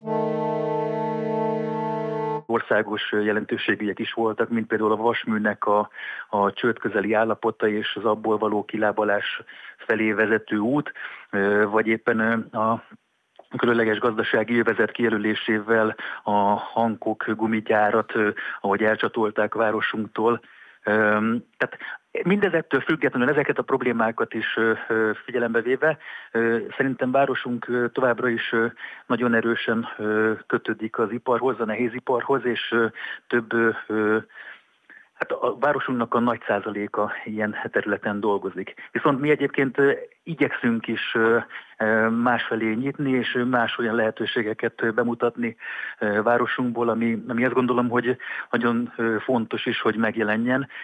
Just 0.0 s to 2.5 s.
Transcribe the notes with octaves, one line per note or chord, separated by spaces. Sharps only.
D#3 A3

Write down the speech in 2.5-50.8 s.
országos jelentőségűek is voltak, mint például a vasműnek a, a csőd közeli állapota és az abból való kilábalás felé vezető út, vagy éppen a különleges gazdasági jövezet kijelölésével a Hankok gumigyárat, ahogy elcsatolták városunktól. Tehát Mindezektől függetlenül ezeket a problémákat is figyelembe véve, szerintem városunk továbbra is nagyon erősen kötődik az iparhoz, a nehéziparhoz, és több Hát a városunknak a nagy százaléka ilyen területen dolgozik. Viszont mi egyébként igyekszünk is másfelé nyitni, és más olyan lehetőségeket bemutatni városunkból, ami, ami azt gondolom, hogy nagyon fontos is, hogy megjelenjen.